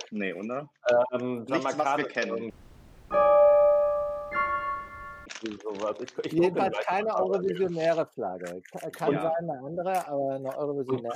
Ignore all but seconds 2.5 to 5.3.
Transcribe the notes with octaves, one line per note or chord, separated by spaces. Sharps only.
D5 G#5 D#6
C#6 F6 A6 C7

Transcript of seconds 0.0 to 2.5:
Nee, oder? Ähm, Nichts, was wir kennen.